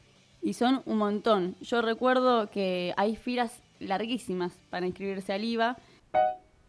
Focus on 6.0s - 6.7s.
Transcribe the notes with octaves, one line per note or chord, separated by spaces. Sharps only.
D#5 F#5